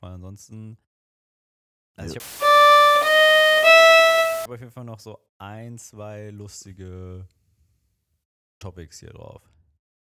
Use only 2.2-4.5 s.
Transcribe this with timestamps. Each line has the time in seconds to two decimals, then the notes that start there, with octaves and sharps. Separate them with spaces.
2.42 D5
3.03 D#5
3.65 E5